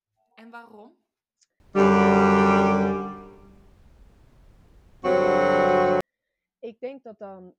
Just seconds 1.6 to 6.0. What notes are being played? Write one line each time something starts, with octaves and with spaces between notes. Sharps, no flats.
F#2 D3 G3
G2 D3 F#3 C4 F#4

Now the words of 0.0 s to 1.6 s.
En waarom?